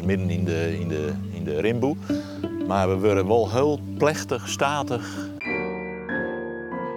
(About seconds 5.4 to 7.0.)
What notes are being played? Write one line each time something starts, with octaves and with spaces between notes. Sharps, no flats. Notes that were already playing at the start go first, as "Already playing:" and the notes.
D7
D#2 D3 F#3 A#3 B6
D#2 D3 F3 A#3 G#6
F3 A#3 B5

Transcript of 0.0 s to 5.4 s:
midden in de, in de, in de rimboe. Maar we worden wel heel plechtig, statig